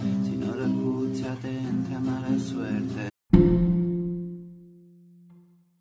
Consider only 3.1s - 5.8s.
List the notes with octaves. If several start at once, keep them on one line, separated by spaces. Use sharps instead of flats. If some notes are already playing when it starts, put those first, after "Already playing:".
F3 F4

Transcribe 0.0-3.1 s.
Si no lo escuchas te entra mala suerte.